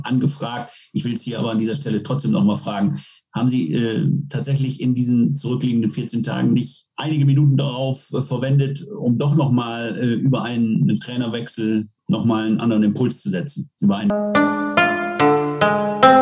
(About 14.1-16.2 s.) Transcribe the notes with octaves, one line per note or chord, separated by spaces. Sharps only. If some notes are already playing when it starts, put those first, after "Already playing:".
Already playing: G#3
D4
F4
D3
G#3
C4